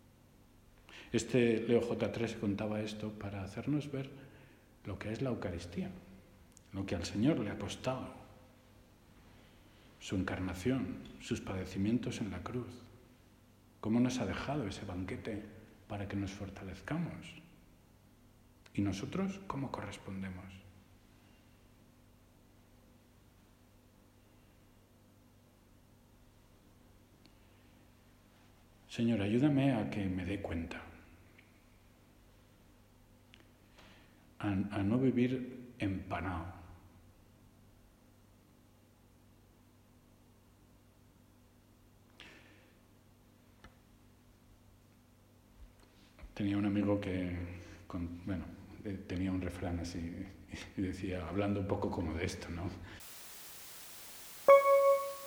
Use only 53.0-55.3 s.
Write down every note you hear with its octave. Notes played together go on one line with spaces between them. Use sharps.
C#5 C#6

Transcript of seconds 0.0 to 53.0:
Este Leo J3 contaba esto para hacernos ver lo que es la Eucaristía, lo que al Señor le ha costado, su encarnación, sus padecimientos en la cruz, cómo nos ha dejado ese banquete para que nos fortalezcamos. Y nosotros, ¿cómo correspondemos? Señor, ayúdame a que me dé cuenta, a, no vivir empanado. Tenía un amigo que, con, bueno, eh, tenía un refrán así y decía, hablando un poco como de esto, ¿no?